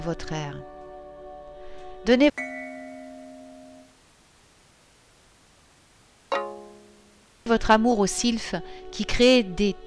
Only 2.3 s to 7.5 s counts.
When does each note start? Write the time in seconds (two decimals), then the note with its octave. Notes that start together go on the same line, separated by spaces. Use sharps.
2.38 C4 D#5 F5 B6 C#7
6.32 G#3 F4 C#5